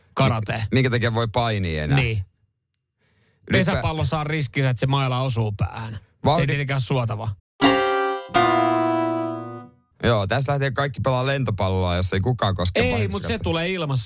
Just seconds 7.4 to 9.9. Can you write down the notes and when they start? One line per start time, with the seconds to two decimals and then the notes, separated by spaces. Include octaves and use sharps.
7.62 C#4 D4 G4 C5 F5 A#5 B5
8.34 A#2 B3 E4 F4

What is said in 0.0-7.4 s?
karate? Minkä takia voi painia enää? Niin. Pesäpallo saa riskinsä, että se maila osuu päähän. Se ei Vauhdi- tietenkään ole suotava.